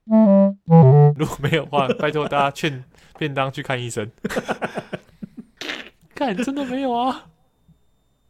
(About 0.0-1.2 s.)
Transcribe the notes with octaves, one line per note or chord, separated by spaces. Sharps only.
A3
G3
E3
C3
D3